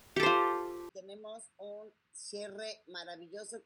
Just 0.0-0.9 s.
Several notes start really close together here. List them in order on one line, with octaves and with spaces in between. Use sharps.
G4 A4 C5 F4